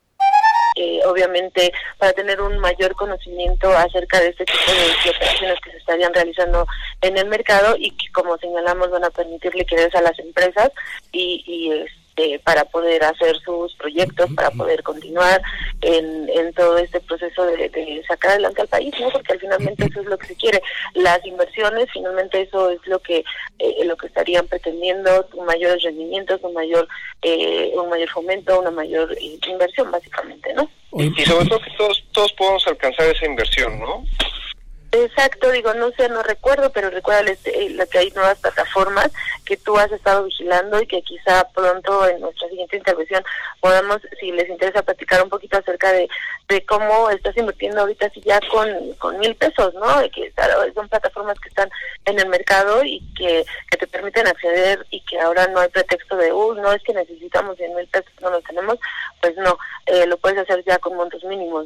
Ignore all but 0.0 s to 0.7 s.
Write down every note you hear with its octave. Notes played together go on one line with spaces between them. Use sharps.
G5
G#5
A5
A#5